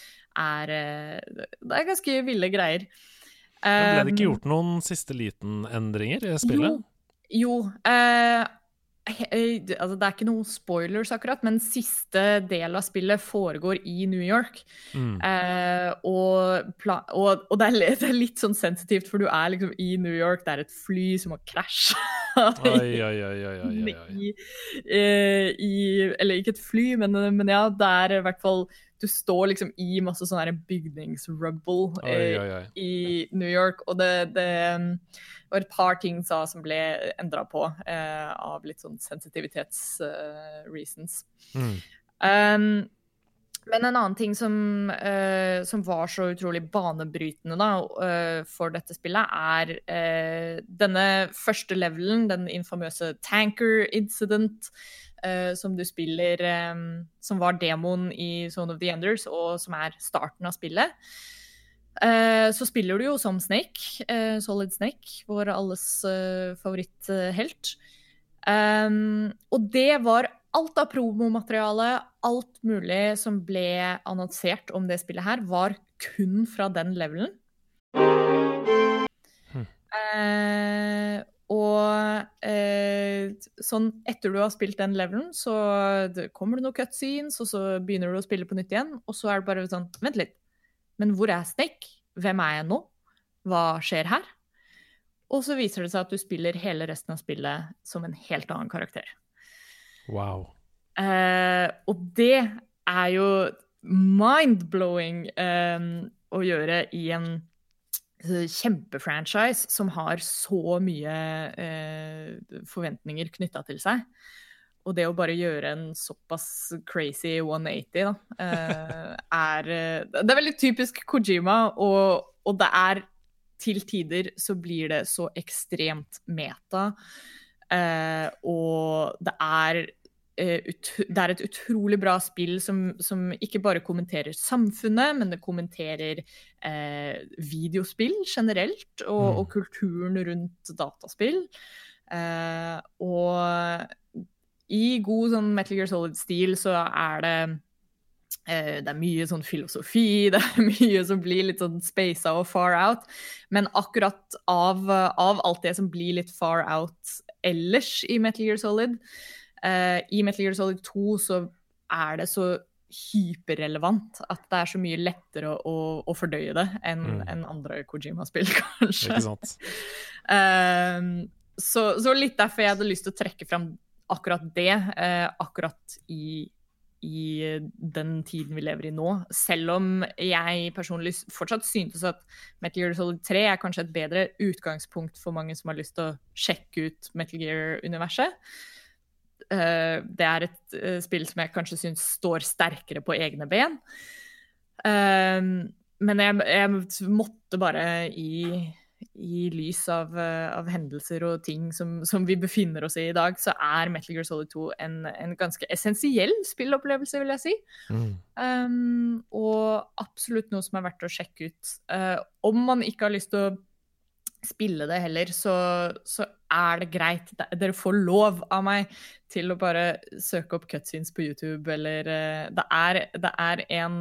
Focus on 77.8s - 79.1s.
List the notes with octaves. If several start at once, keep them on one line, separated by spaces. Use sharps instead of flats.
D#3 C4 G4 G#4
C#4 G#4
A3 C4 A4 G5 C6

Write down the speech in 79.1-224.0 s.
Hm. Og eh, sånn etter du har spilt den levelen, så kommer det noen cutscenes, og så begynner du å spille på nytt igjen, og så er det bare sånn Vent litt, men hvor er Snake? Hvem er jeg nå? Hva skjer her? Og så viser det seg at du spiller hele resten av spillet som en helt annen karakter. Wow. Eh, og det er jo mind-blowing eh, å gjøre i en kjempefranchise som har så mye eh, forventninger knytta til seg. Og det å bare gjøre en såpass crazy 180, da, eh, er eh, Det er veldig typisk Kojima, og, og det er til tider så blir det så ekstremt meta. Eh, og det er, det er et utrolig bra spill som, som, ikke bare kommenterer samfunnet, men det kommenterer eh, videospill generelt, og, mm. og, kulturen rundt dataspill. Eh, og i god sånn Metal Gear Solid-stil så er det Eh, det er mye sånn filosofi, det er mye som blir litt sånn spasa og far out. Men akkurat av, av, alt det som blir litt far out ellers i Metal Gear Solid uh, I Metal Gear Solid 2 så er det så hyperrelevant at det er så mye lettere å, å, å fordøye det enn mm. en andre Kojima-spill, kanskje. Uh, så, så, litt derfor jeg hadde lyst til å trekke fram akkurat det, uh, akkurat i i den tiden vi lever i nå. Selv om jeg personlig fortsatt syntes at Metal Gear Solid 3 er kanskje et bedre utgangspunkt for mange som har lyst til å sjekke ut Metal Gear-universet. Uh, det er et uh, spill som jeg kanskje syns står sterkere på egne ben. Uh, men jeg, jeg, måtte bare i i lys av, eh, av hendelser og ting som, som, vi befinner oss i i dag, så er Metal Gear Solid 2 en, en ganske essensiell spillopplevelse, vil jeg si. Mm. Um, og absolutt noe som er verdt å sjekke ut. Uh, om man ikke har lyst til å spille det heller, så, så, er det greit. Dere får lov av meg til å bare søke opp cutscenes på YouTube, eller uh, Det er, det er en,